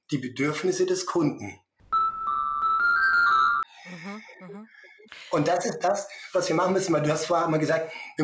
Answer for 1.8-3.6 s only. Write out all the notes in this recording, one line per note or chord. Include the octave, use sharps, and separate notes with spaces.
E6
D6
E6
F6
G6
F6
D6
E6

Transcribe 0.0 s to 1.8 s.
die Bedürfnisse des Kunden.